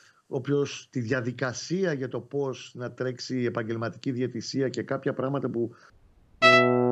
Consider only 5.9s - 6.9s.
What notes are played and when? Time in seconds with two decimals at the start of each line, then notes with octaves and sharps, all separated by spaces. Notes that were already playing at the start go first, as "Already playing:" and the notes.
6.42 B2 E5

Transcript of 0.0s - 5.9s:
όποιο τη διαδικασία για το πώς να τρέξει η επαγγελματική διαιτησία και κάποια πράγματα που